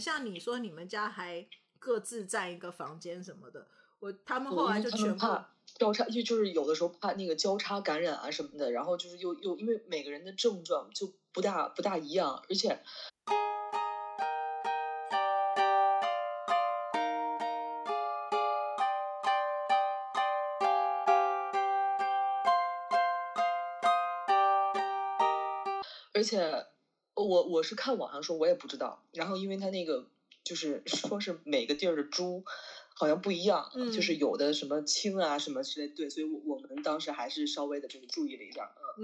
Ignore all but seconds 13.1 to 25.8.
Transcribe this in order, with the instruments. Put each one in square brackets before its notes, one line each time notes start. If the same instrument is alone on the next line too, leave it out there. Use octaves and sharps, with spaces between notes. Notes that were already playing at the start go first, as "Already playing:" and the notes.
[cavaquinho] G#4 D#5 A#5 D#6
G#4 D#5 A#5 D#6
A#4 D#5 G5
A#4 D#5 G5
G4 D5 G5 A#5
G4 D5 G5 A#5
D5 F5 C6 D#6
D5 F5 C6 D#6
D#4 A#4 F5 A#5
D#4 A#4 F5 A#5
G#4 D5 F5
G#4 D5 F5
D5 G5 C6 D#6
D5 G5 C6 D#6
D5 G5 C6 D#6
D5 G5 C6 D#6
G4 C5 F5 G#5
G4 C5 F5 G#5
G4 C5 G5
G4 C5 G5
C5 F5 C6
C5 F5 C6
C5 F5 C6 D#6
C5 F5 C6 D#6
G4 D5 G5 A#5
G4 D5 G5 A#5
G4 A#4 D#5 A#5
G4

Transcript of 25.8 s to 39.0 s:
而且我我是看网上说，我也不知道。然后因为他那个就是说是每个地儿的猪好像不一样，嗯、就是有的什么轻啊什么之类，对，所以我我们当时还是稍微的就是注意了一下，嗯。